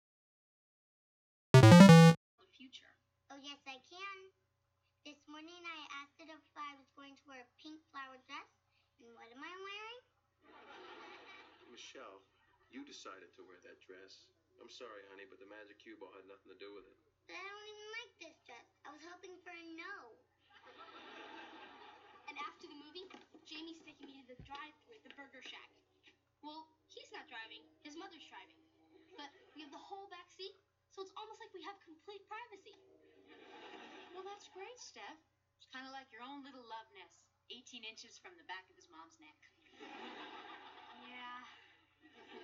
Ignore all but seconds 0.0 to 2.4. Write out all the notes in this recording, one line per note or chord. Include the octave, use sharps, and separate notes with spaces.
C3
A2
F3
G3
E3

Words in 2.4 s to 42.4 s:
the future. Oh, yes, I can. This morning I asked it if I was going to wear a pink flower dress. And what am I wearing? Michelle, you decided to wear that dress. I'm sorry, honey, but the magic cue ball had nothing to do with it. But I don't even like this dress. I was hoping for a no. And after the movie, Jamie's taking me to the drive-thru at the Burger Shack. Well, he's not driving. His mother's driving. But we have the whole back seat, so it's almost like we have complete privacy. Well, that's great, Steph. It's kind of like your own little love nest, 18 inches from the back of his mom's neck. Yeah.